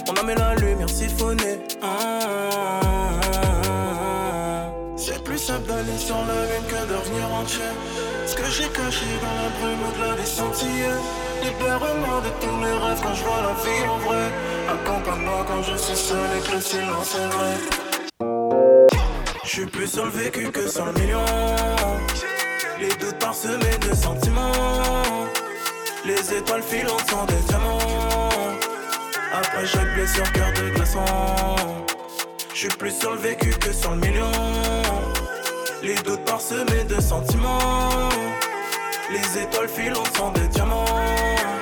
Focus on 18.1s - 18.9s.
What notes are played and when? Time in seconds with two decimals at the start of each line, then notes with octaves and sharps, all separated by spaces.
18.20 A#2
18.51 C3